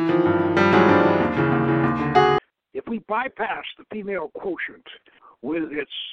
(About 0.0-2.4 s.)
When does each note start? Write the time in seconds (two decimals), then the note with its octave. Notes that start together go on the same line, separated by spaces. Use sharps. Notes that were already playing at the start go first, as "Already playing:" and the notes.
Already playing: E3
0.09 D#3 F3
0.25 G2
0.41 D#3
0.57 G2 F3 G3
0.73 E3 F#3 G#3
0.88 G2 C4 D4
1.04 E3
1.20 D#2
1.37 C#3 E3
1.52 D#2
1.68 C#3 E3
1.83 D#2
1.99 D3
2.15 F#4 G#4